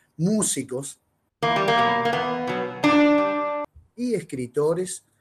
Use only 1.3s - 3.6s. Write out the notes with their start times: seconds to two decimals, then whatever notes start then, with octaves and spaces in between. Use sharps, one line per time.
1.42 E2 A#3
1.56 G3
1.68 A#3
1.78 B2 F#3
2.05 A#3
2.13 E2 B3
2.47 B2 F#3
2.83 A#2 D4
3.18 G3